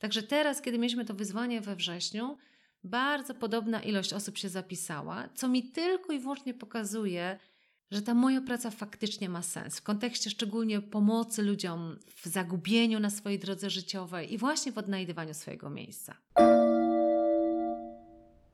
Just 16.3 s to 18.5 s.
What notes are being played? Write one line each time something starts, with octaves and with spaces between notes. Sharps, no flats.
A#3 E4 D5 F5